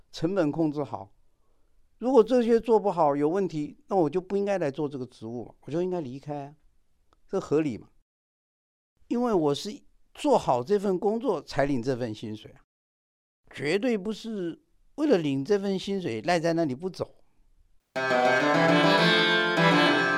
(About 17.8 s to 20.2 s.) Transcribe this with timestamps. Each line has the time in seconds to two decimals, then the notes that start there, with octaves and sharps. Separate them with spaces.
17.96 C3
18.10 B2
18.25 C3
18.40 D3
18.54 C3 E3
18.68 D3 F3
18.83 E3 G3
18.98 F3 A3
19.57 E3 G3
19.71 D3 F3
19.86 C3